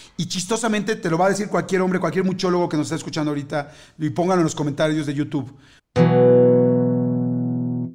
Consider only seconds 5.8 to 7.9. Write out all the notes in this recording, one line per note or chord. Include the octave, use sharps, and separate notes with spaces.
B2 E3 F#3